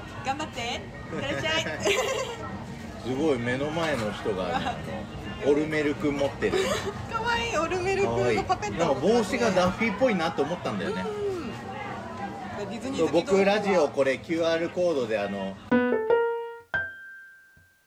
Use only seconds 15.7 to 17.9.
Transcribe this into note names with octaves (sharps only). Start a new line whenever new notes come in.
B3
A4
A#4
G6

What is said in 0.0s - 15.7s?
頑張って。いらっしゃい。すごい目の前の人が、ね、あのオルメル君持ってる。かわいいオルメル君のパペットなんか帽子がダッフィーっぽいなと思ったんだよね。うん。ディズニー好き僕ラジオここれ QR コードであの